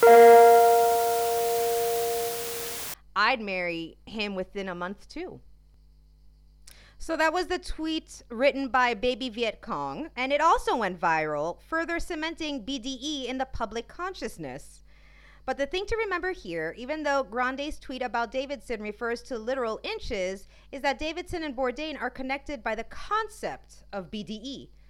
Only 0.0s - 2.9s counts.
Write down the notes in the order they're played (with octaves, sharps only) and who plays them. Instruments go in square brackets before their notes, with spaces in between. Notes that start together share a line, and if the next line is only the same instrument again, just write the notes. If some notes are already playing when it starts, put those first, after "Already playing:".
[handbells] A#4 F5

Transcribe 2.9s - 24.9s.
I'd marry him within a month too. So that was the tweet written by Baby Viet Cong, and it also went viral, further cementing BDE in the public consciousness. But the thing to remember here, even though Grande's tweet about Davidson refers to literal inches, is that Davidson and Bourdain are connected by the concept of BDE,